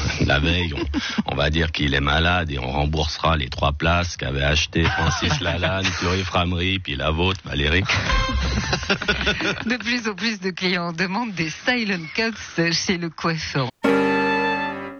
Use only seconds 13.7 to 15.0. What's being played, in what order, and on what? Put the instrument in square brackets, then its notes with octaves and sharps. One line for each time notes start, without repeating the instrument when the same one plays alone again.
[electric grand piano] G1 G3 [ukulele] C#4 [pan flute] A#4 [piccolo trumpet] A5